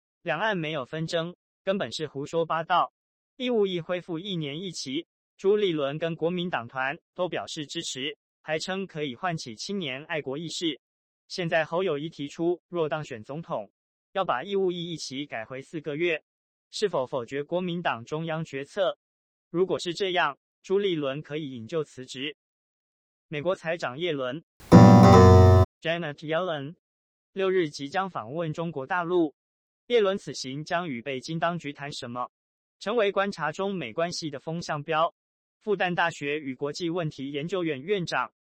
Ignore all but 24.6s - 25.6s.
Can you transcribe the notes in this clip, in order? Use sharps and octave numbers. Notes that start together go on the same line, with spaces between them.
G2 A#2 F#3 B3
G2
F#2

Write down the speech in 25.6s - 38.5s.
（Janet Yellen） 六日即将访问中国大陆。耶伦此行将与北京当局谈什么，成为观察中美关系的风向标。复旦大学与国际问题研究院院长、